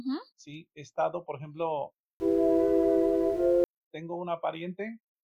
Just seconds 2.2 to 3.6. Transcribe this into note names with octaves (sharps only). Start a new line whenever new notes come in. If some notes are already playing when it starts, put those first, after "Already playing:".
Already playing: E4 G4 B4
E5
F4 A4 C5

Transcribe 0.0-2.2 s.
Sí, he estado, por ejemplo,